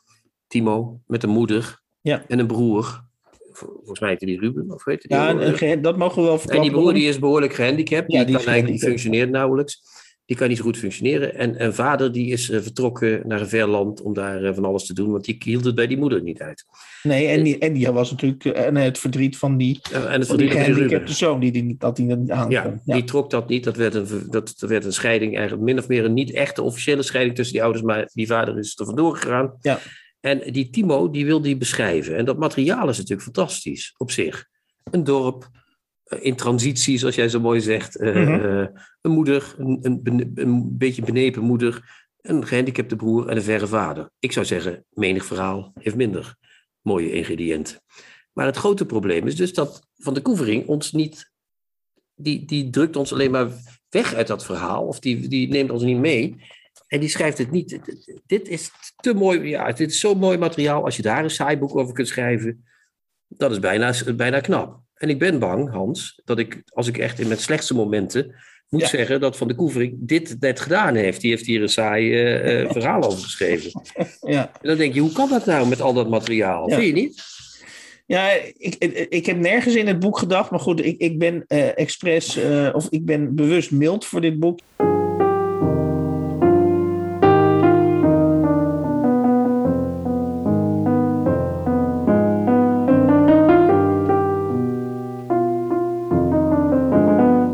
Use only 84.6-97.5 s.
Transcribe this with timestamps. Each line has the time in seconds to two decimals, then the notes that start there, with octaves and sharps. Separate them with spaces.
84.80 G2 D3 F3 G#4
85.20 G4
85.61 F2 C3 D#3
86.41 G2 F3 F4
87.22 G#2 D#3 G4
87.63 F4
88.03 F2 D#3 D#4
88.44 D4
88.84 B2 D4
89.04 B3
89.24 B3
89.45 B3
89.65 F2 C3 F3 C4
90.05 B3
90.45 G#2 D#3 G#3
90.86 B3
91.26 F2 C3 D#3 C4
91.66 B3
92.07 G#2 F3 G#3
92.47 B3
92.88 G2 D#3 C4
93.09 D4
93.28 D#4
93.49 F4
93.69 G2 D#3 G4
94.09 G4
94.50 B2
95.30 B2 F4
95.71 F4
96.11 F2 C3 D#3 F4
96.32 D#4
96.51 D4
96.72 C4
96.92 G2 D3 F3 G#3
97.08 G#3
97.19 B3